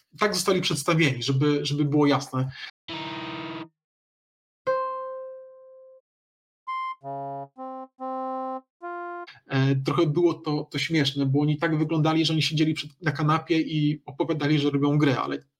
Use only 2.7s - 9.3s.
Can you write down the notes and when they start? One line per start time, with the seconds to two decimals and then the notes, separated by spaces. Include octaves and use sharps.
2.89 E3 D#4
4.67 C5
6.68 C6
7.03 C#3
7.58 C4
8.00 C4
8.82 F4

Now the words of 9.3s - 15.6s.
E, trochę było to, to śmieszne, bo oni tak wyglądali, że oni siedzieli na kanapie i opowiadali, że robią grę, ale